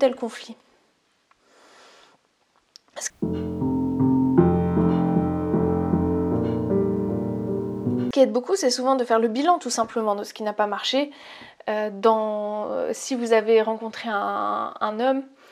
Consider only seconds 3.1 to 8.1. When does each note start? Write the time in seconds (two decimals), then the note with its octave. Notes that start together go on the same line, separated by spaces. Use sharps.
3.22 F1
3.61 C3
4.00 C3
4.38 F2
4.77 F1
5.16 F1
5.53 F1
5.93 F1
6.31 A#2
6.70 G3
7.08 A#2
7.48 G3
7.86 B2